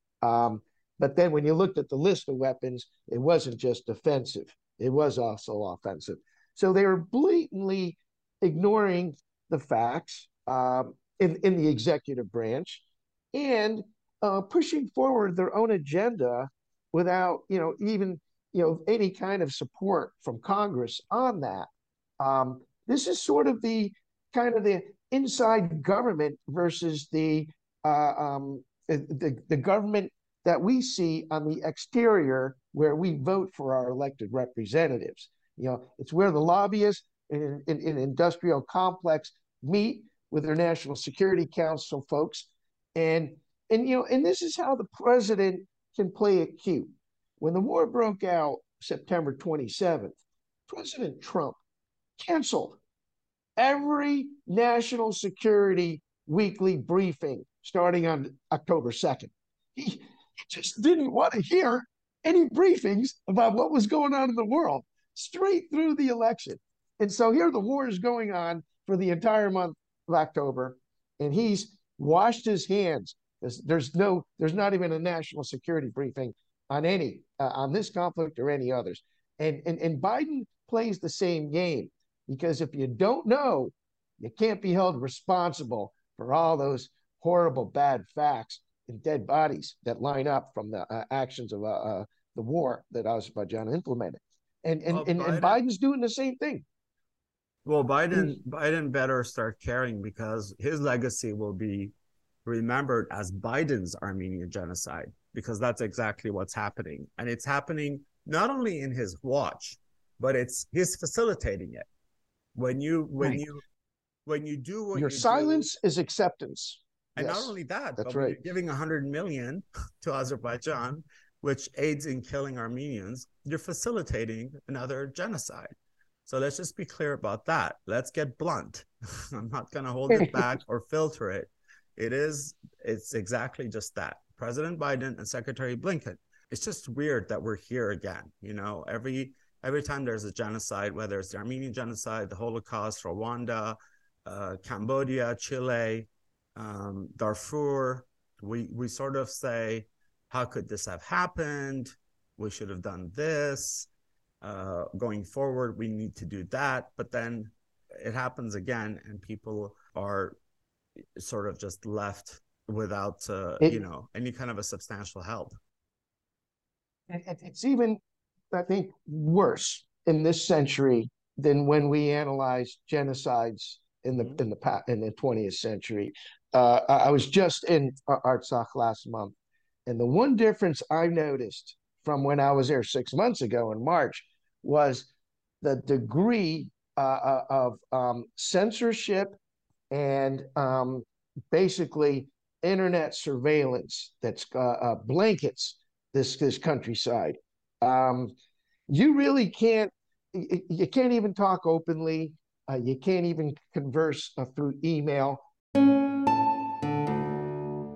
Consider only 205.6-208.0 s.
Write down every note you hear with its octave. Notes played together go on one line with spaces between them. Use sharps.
C#4
A5
D3
D2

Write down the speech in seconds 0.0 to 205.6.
Um, but then when you looked at the list of weapons it wasn't just defensive it was also offensive so they were blatantly ignoring the facts um, in, in the executive branch and uh, pushing forward their own agenda without, you know, even you know any kind of support from Congress on that. Um, this is sort of the kind of the inside government versus the uh, um, the, the government that we see on the exterior where we vote for our elected representatives. You know, it's where the lobbyists in, in industrial complex meet with their National Security Council folks and and you know, and this is how the president can play it cute. When the war broke out September 27th, President Trump canceled every national security weekly briefing starting on October 2nd. He just didn't want to hear any briefings about what was going on in the world straight through the election. And so here the war is going on for the entire month of October, and he's washed his hands. There's, there's no, there's not even a national security briefing on any uh, on this conflict or any others. And, and and Biden plays the same game because if you don't know, you can't be held responsible for all those horrible bad facts and dead bodies that line up from the uh, actions of uh, uh, the war that Azerbaijan implemented. And and, well, and, Biden, and Biden's doing the same thing. Well, Biden Biden better start caring because his legacy will be remembered as Biden's Armenian genocide because that's exactly what's happening, and it's happening not only in his watch, but it's he's facilitating it. When you when right. you when you do your you silence do, is acceptance. And yes, not only that, that's right. You're giving 100 million to Azerbaijan, which aids in killing Armenians. You're facilitating another genocide. So let's just be clear about that. Let's get blunt. I'm not going to hold it back or filter it. It is, it's exactly just that. President Biden and Secretary Blinken. It's just weird that we're here again. You know, every every time there's a genocide, whether it's the Armenian genocide, the Holocaust, Rwanda, uh, Cambodia, Chile, um, Darfur, we we sort of say, how could this have happened? We should have done this uh, going forward, we need to do that. But then it happens again, and people are sort of just left without, uh, it, you know, any kind of a substantial help. It's even, I think, worse in this century than when we analyzed genocides in the mm-hmm. in the past in the 20th century. Uh, I was just in Artsakh last month, and the one difference I noticed from when I was there six months ago in March was the degree uh, uh, of um, censorship and um, basically internet surveillance that's uh, uh, blankets this this countryside. Um, you really can't you can't even talk openly. Uh, you can't even converse through email.